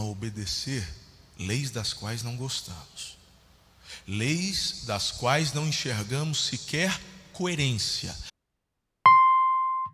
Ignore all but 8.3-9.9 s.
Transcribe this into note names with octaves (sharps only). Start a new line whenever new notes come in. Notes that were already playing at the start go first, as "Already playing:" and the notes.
C6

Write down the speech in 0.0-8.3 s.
obedecer leis das quais não gostamos, leis das quais não enxergamos sequer coerência.